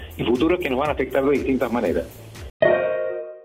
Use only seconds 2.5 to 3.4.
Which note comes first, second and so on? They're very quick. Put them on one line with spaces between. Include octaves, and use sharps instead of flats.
D#5 F#4 A#4 C5